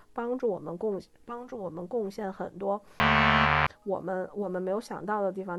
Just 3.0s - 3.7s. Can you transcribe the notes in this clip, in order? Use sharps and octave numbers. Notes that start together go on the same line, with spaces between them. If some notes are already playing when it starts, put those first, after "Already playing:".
Already playing: D#2 D3 A3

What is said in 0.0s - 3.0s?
帮助我们贡帮助我们贡献很多